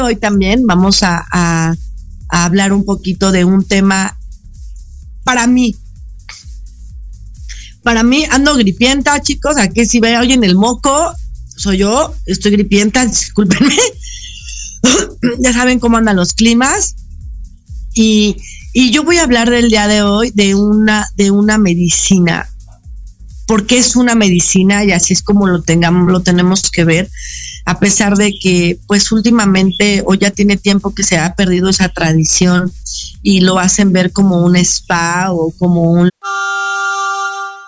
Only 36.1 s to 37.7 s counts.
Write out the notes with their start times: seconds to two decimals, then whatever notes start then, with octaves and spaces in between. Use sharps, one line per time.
36.25 G4 F6